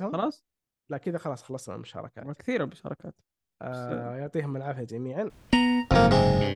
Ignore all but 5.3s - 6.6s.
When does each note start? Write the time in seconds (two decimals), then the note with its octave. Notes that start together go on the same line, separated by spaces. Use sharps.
5.53 B3 A#5
5.91 F#1 F2 G#2 A#3
6.11 C3 G#3
6.41 G2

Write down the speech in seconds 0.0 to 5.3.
خلاص؟ لا كذا خلاص خلصنا المشاركات. كثيرة مشاركات آه يعطيهم العافية جميعا.